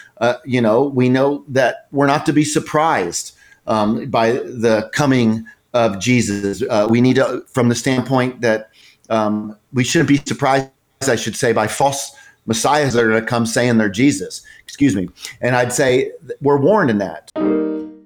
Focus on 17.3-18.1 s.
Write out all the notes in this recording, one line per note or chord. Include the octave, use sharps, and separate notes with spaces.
G3 A#3 D#4